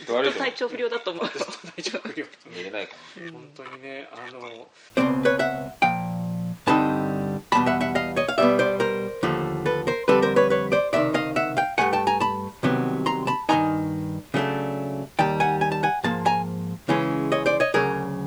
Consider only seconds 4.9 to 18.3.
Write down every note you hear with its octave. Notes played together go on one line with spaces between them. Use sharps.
C#2 B2 G#3 C4 C5 D5
B4 C#5
E5 F#5
A#2 F3 F5 G5
G2 D3 G3 C4 D#4 A5 B5
E2 B2 G3 A5 B5
E5 F#5
E5 F#5
D#5 F5
C#5 D#5
F5
B2 G3 B3 D5 E5
C5 D5
A#4 C5
D#2 D3 F3 A3
A4 B4
A#4 C5
F2 D3 G3 C4 A4 B4
A#4 C5
B4 C#5
B4 C#5
C5 D5
C#2 C3 D#3 D5 E5
D#5 F5
E5 F#5
F5 G5
G2 E3 A3 F#5 G#5
G5 A5
G#5 A#5
A5 B5
C2 C3 D#3 F#3 B3
A#5 C6
A5 B5
G2 D#3 G#3 C4 D#4 G#5 A#5
C#3 F#3 A3 D4
D#2 D#3 G3 G5 A5
F#5 G#5
G#5
A5
F#5 G#5
G#2 F3 A#3 A5
G#5 A#5
C#3 E3 G#3 C#4
C#5 D#5
C5 D5
C#5 D#5
D2 C#3 F#3 G#4 A#4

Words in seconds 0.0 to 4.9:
ずっと悪いと思う。ずっと体調不良寝れないかう。ん本当にねあの